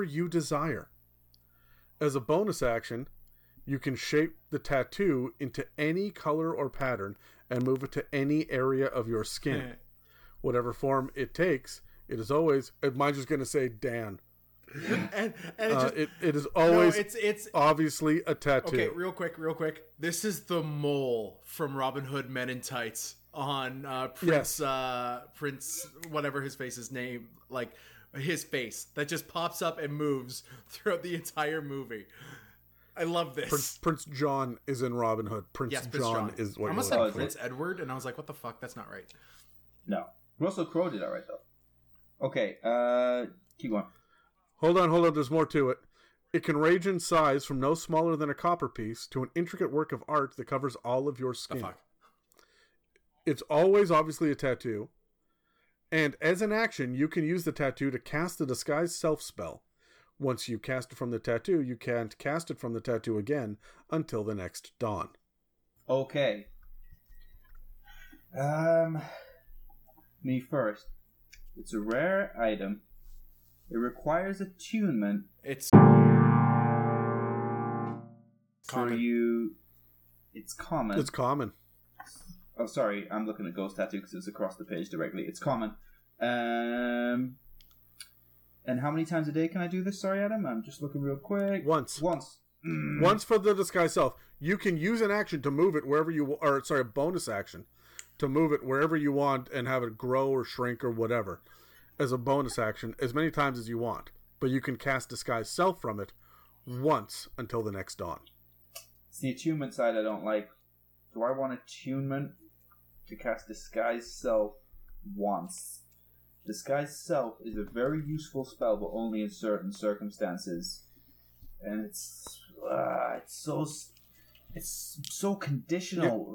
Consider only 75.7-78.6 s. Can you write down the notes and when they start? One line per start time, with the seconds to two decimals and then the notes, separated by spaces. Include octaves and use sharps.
75.73 A#2 D3 F3 G3 A3